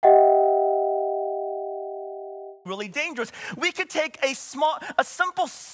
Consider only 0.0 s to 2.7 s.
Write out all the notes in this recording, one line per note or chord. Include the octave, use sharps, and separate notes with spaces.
G4 D#5 E5 F#5 G5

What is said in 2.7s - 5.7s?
really dangerous. We could take a small, a simple